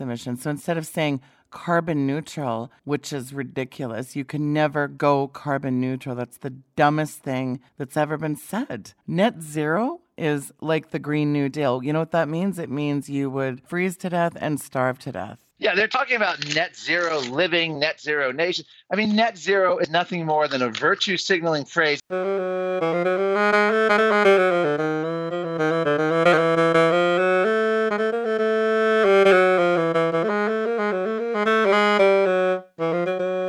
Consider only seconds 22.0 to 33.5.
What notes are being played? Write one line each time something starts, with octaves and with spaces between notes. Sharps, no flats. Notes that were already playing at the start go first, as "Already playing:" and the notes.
F#3
G3
F#3
E3
F3
F#3
G3
G#3
G#3
A3
G#3
A3
G#3
G3
F#3
F3
D3
D#3
E3
F3
E3
D#3
E3
D3
D#3
E3
F3
D#3
E3
E3
E3
F3
F#3
A3
G#3
A3
A#3
A3
A3
G3
G3
F#3
F3
E3
E3
E3
A3
G#3
A3
A#3
G#3
F#3
A3
A#3
G#3
A3
G3
G#3
G3
F#3
E3
F3
F#3
F#3